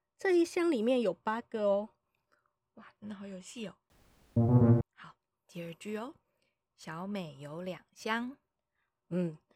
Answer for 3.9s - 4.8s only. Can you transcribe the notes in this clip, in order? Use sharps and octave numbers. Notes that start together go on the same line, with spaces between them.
A#2
B2
A#2